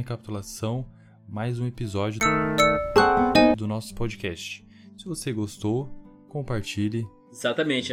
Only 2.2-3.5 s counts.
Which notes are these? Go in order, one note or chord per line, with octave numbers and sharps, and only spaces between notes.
D#3 A3 E6 C#7
D5 E6 C#7
C4 G#4 F#5 A5 C#6 F#6
B3
A#3 B3 D#4 C5 D#5 G#5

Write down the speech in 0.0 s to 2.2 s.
recapitulação, mais um episódio